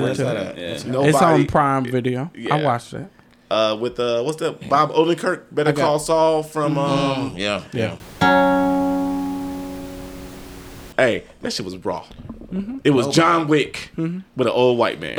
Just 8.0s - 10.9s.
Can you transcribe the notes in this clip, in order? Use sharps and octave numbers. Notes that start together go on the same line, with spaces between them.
F#3 C#4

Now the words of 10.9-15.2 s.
Hey, that shit was raw. It was John Wick with an old white man.